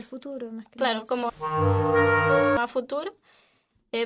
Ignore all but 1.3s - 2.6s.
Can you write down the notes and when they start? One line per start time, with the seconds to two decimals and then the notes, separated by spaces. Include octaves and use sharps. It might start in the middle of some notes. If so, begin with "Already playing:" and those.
1.39 D#3
1.57 G2
1.75 D#3
1.93 G2 A#4
2.11 D#3
2.29 G2 C#5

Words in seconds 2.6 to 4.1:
a futuro, eh,